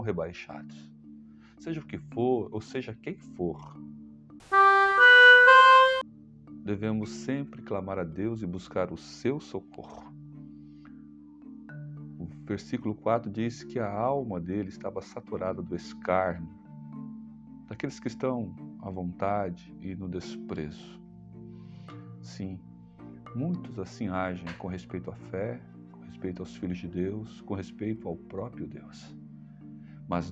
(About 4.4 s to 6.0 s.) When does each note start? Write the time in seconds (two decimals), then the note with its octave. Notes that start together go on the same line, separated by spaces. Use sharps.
4.53 G4
5.00 B4
5.47 C5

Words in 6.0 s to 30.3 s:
devemos sempre clamar a Deus e buscar o seu socorro. O versículo 4 diz que a alma dele estava saturada do escárnio, daqueles que estão à vontade e no desprezo. Sim, Muitos assim agem com respeito à fé, com respeito aos filhos de Deus, com respeito ao próprio Deus. Mas